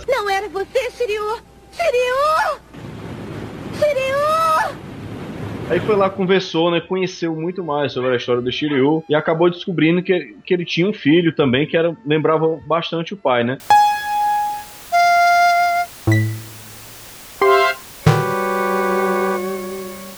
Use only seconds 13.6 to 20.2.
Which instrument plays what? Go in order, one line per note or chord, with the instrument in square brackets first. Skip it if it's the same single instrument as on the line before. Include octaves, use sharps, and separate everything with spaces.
[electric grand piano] G#5
[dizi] F5
[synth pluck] A2 B6
[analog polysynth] G4 C6 [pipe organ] C5 E5 F5
[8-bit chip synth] A#2 D3 D#3 [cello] G3 C#5 [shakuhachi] F#4 [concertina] G4 B4